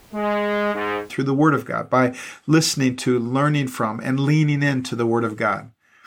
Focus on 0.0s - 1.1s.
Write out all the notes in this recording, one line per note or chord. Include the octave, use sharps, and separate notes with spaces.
G#3
G#2